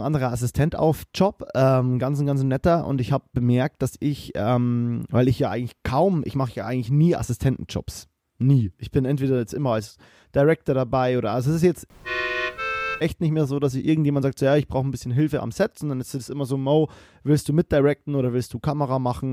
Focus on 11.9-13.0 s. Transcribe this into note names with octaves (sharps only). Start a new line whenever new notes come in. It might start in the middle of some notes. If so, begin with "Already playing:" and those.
F4 F#4 B4 D#5
A4 C5